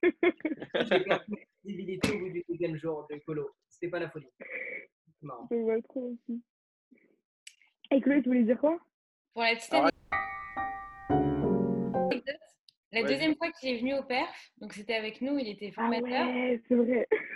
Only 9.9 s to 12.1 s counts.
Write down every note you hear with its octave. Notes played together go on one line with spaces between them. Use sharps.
G5 D6 D#6 A#6 B6 C#7
G5 D6 A#6
D2 C#3 F#5
C#3 F#3 G3 A#3
F#3 C5 G5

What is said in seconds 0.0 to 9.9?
J'ai perdu ma visibilité au bout du deuxième jour de colo. C'était pas la folie. C'est marrant. Je vois trop aussi. Et Chloé, tu voulais dire quoi? Pour la petite Ah ouais.